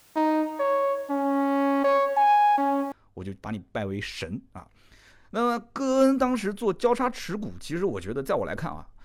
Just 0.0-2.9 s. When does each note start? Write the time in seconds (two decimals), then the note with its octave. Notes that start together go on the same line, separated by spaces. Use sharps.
0.16 D#4
0.60 C#5
1.10 C#4
1.84 C#5
2.17 G#5
2.57 C#4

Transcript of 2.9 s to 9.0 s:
我就把你拜为神啊！那么戈恩当时做交叉持股，其实我觉得，在我来看啊，